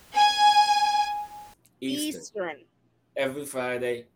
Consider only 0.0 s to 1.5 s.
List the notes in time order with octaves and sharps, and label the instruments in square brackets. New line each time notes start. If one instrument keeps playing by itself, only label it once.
[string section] G#5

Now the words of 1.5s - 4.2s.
Eastern. Eastern. Every Friday